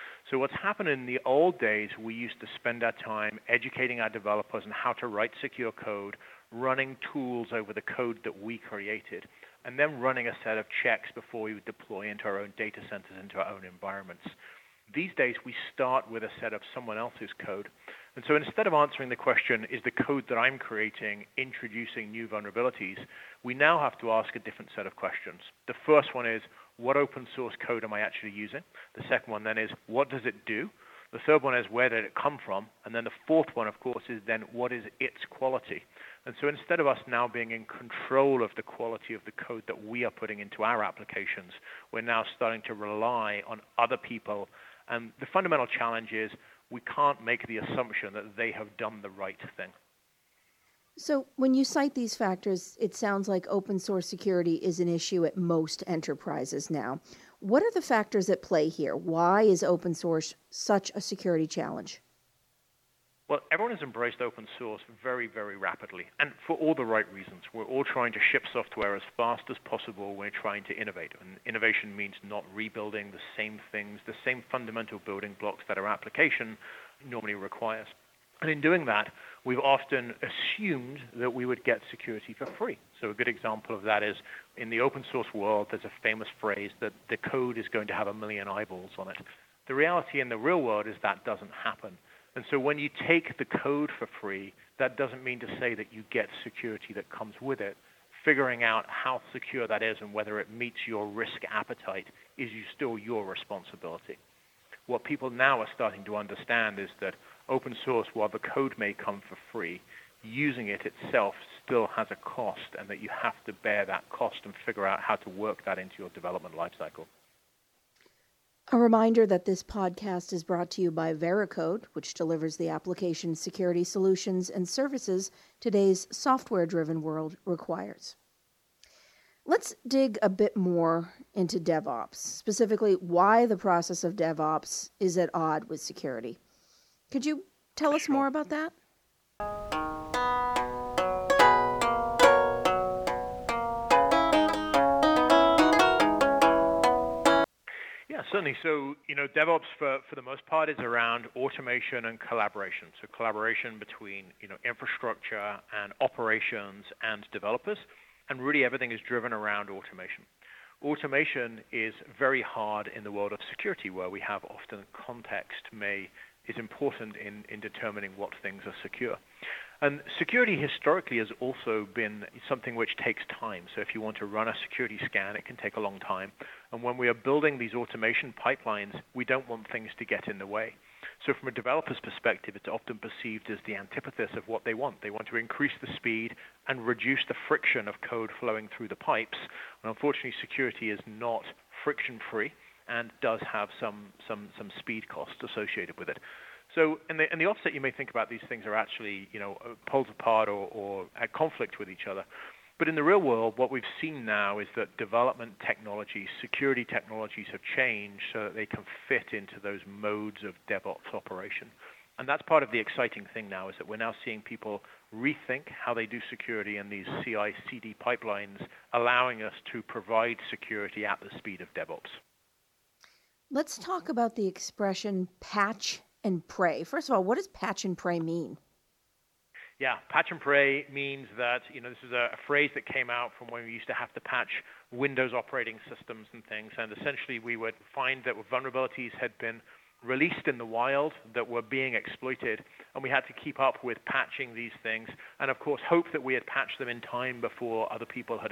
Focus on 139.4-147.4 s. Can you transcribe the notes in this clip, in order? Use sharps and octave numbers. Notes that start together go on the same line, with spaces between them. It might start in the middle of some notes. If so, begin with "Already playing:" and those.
Already playing: G#3
D#3
B3
B2
F#3
C#5
B2 G#4 B4
A#3
B4
B2 A#4 C#5
F#3
B2
A#3
C#3 G#4 B4
C#4 E4
G#3 D#4
E4
D#4
C#3 C#4
D#4
B3
C#4 E4
E3 D#4 F#4
G#4
F#4 A#4
G#3 D#4
C#4
E3 C#4
B3
E3 C#4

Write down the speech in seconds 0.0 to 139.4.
So, what's happened in the old days, we used to spend our time educating our developers on how to write secure code, running tools over the code that we created, and then running a set of checks before we would deploy into our own data centers, into our own environments. These days, we start with a set of someone else's code. And so instead of answering the question, is the code that I'm creating introducing new vulnerabilities, we now have to ask a different set of questions. The first one is, what open source code am I actually using? The second one then is, what does it do? The third one is, where did it come from? And then the fourth one, of course, is then, what is its quality? And so instead of us now being in control of the quality of the code that we are putting into our applications, we're now starting to rely on other people. And the fundamental challenge is we can't make the assumption that they have done the right thing. So, when you cite these factors, it sounds like open source security is an issue at most enterprises now. What are the factors at play here? Why is open source such a security challenge? Well, everyone has embraced open source very, very rapidly, and for all the right reasons. We're all trying to ship software as fast as possible. We're trying to innovate, and innovation means not rebuilding the same things, the same fundamental building blocks that our application normally requires. And in doing that, we've often assumed that we would get security for free. So a good example of that is in the open source world, there's a famous phrase that the code is going to have a million eyeballs on it. The reality in the real world is that doesn't happen. And so when you take the code for free, that doesn't mean to say that you get security that comes with it. Figuring out how secure that is and whether it meets your risk appetite is still your responsibility. What people now are starting to understand is that open source, while the code may come for free, using it itself still has a cost and that you have to bear that cost and figure out how to work that into your development lifecycle. A reminder that this podcast is brought to you by Veracode, which delivers the application security solutions and services today's software driven world requires. Let's dig a bit more into DevOps, specifically why the process of DevOps is at odd with security. Could you tell us more about that?